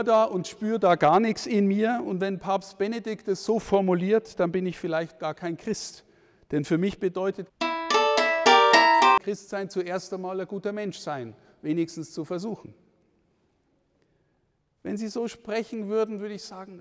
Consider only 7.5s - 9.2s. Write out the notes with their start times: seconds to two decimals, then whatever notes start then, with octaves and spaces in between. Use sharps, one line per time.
7.61 E4
7.90 A4 D5
8.17 E4 E5
8.46 G4 A#4 D5 G5
8.73 E4 A#5
9.02 G4 C5